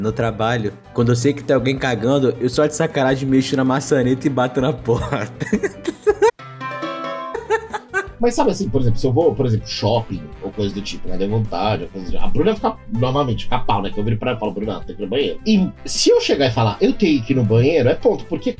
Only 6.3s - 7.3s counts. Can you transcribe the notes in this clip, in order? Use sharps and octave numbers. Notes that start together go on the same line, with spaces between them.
C3
C4
D5
E4 C#5
C4 C#5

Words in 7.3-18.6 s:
Mas sabe assim, por exemplo, se eu vou, por exemplo, shopping coisa do tipo, né? Deu vontade, coisa do tipo. A Bruna fica, normalmente, fica pau, né? Que eu viro pra ela e falo, Bruna, tem que ir no banheiro. E se eu chegar e falar, eu tenho que ir no banheiro, é ponto, porque